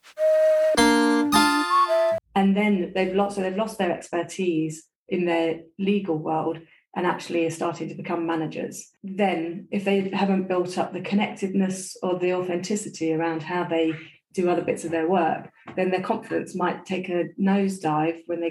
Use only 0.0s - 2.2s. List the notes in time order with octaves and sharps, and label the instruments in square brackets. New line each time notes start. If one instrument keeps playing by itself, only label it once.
[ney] D#5
[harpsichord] A#3 C6 [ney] D4
[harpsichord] F4 A5 D#6
[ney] C#6
E5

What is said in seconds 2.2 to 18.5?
And then they've lost so they've lost their expertise in their legal world and actually are starting to become managers. Then if they haven't built up the connectedness or the authenticity around how they do other bits of their work then their confidence might take a nosedive when they